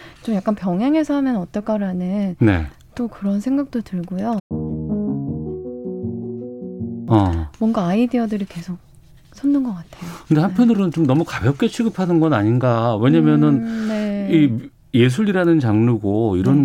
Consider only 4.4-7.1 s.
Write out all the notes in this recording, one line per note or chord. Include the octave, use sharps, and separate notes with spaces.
D#2
D#2
G#3
C#3
D#2
F#4
B3
F#3
A#2
F#4
B3
F#3
A#2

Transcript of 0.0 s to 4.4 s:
좀 약간 병행해서 하면 어떨까라는 네. 또 그런 생각도 들고요.